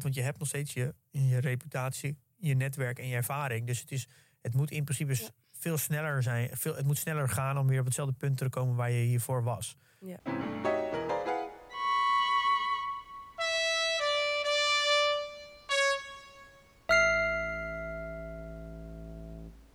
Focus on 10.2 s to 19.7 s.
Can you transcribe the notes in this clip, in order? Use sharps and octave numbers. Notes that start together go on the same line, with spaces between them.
G#2 C3 E3 C4 C#4 E4
B1 G2 A3
D#4 F#4 G4 C#5 D#5 E5
E1 E3 A#4 F#7
G#4 B4 C5 D5 F5 A#5
E4 G#4 B4 F5 F#5
B5 C#6
E5
D5
D5
C#5
A1 E5 F6 C7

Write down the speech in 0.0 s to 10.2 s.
want je hebt nog steeds je, je reputatie, je netwerk en je ervaring. Dus het, is, het moet in principe veel sneller zijn. Veel, het moet sneller gaan om weer op hetzelfde punt te komen... waar je hiervoor was. Ja.